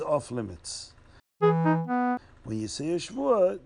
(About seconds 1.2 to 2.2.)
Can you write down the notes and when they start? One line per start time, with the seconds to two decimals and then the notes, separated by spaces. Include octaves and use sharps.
1.42 E3 G#4
1.65 D#4
1.87 B3